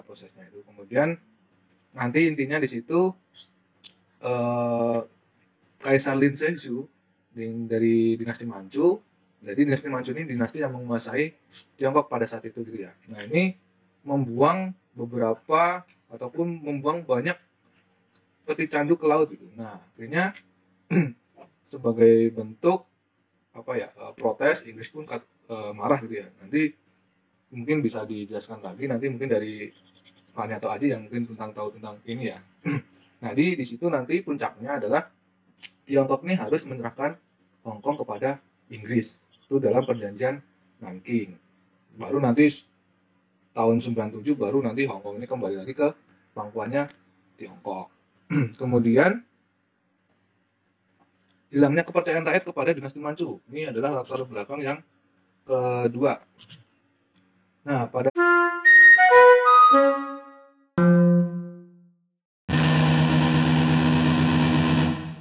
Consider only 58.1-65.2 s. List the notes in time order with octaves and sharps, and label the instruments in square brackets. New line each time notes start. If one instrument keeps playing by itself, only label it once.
[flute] F4
A#6
F#5
B4
D#6
C#4
[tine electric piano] F3
[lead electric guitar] E2 D#3